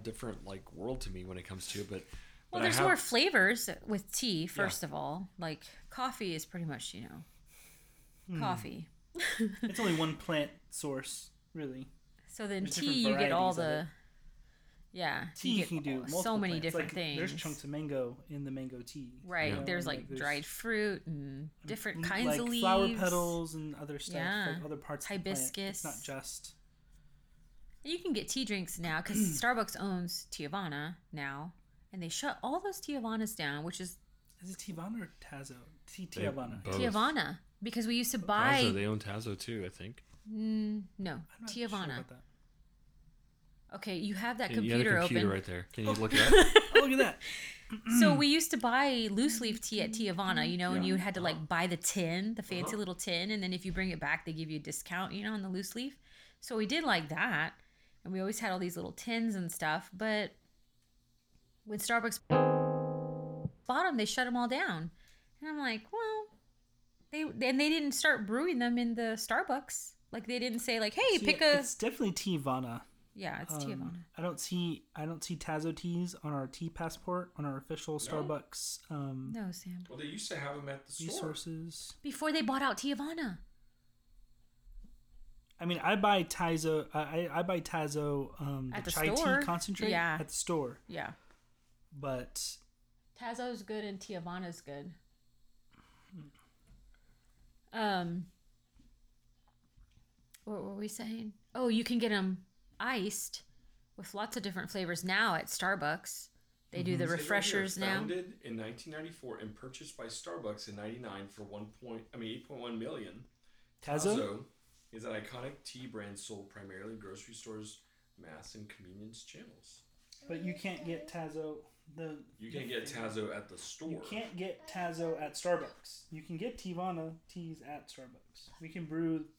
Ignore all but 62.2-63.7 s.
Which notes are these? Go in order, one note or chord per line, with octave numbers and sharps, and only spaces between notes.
D#3 B3 C4 G#4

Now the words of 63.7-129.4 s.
bought them, they shut them all down, and I'm like, well, they and they didn't start brewing them in the Starbucks. Like they didn't say like, hey, So, pick yeah, a It's definitely Teavana. yeah, it's Um, Teavana. I don't see I don't see Tazo teas on our tea passport on our official Starbucks um, No, Sam. well, they used to have them at the resources. Before they bought out Teavana. I mean, I buy Tazo. I I- I buy Tazo um, At the the chai store. tea concentrate Yeah. at the store, Yeah. but Tazo's good and Teavana's good. Um, what were we saying? Oh, you can get them iced with lots of different flavors now at Starbucks. They do the refreshers now. Founded in 1994 and purchased by Starbucks in 99 for 1 point, I mean 8.1 million. Tazo. Tazo is an iconic tea brand sold primarily in grocery stores, mass and convenience channels. But you can't get Tazo. The You can't get Tazo at the store. You can't get Tazo at Starbucks. You can get Teavana teas at Starbucks. We can brew